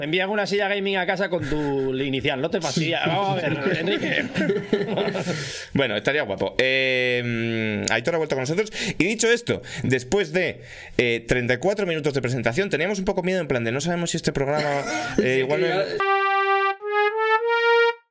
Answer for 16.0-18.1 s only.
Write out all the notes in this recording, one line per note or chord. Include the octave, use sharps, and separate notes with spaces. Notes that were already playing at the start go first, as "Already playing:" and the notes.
Already playing: G4
G#4
A4
A#4